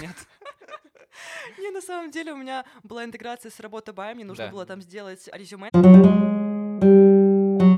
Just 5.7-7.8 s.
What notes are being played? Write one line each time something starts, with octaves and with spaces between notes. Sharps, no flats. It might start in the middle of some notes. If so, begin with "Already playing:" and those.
F3
F#3
G3
G#3
G3
F#3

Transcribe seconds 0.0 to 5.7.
нет? Не, на самом деле у меня была интеграция с работой Бай, мне нужно Да. было там сделать резюме